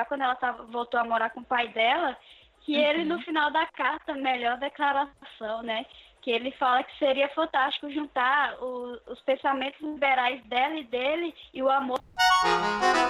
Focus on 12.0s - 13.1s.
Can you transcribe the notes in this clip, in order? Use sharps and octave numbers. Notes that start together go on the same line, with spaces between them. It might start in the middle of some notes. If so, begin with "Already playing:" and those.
F#5 A#5
C#6
F3 G#4 A#4
G#3
C4 F#4
B3 E4 B4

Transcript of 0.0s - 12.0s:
quando ela tava, voltou a morar com o pai dela, que uhum. ele no final da carta, melhor declaração, né? Que ele fala que seria fantástico juntar o, os pensamentos liberais dela e dele e o amor